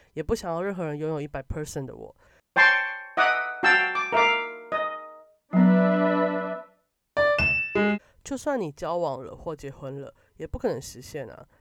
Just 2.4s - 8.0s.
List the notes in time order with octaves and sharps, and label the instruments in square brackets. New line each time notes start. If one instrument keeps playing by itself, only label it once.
[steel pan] C#5 G5 A5 C6 C#6
D#5 E5 F#5 D6 D#6
F#4 F5 G5 A5 E6
D6
A#4 E5 F5 D6
D#5
[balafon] F#3 B3 [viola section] D4 B4 E5
[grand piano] D5
E7
G#3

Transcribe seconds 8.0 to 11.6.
就算你交往了或结婚了，也不可能实现啊！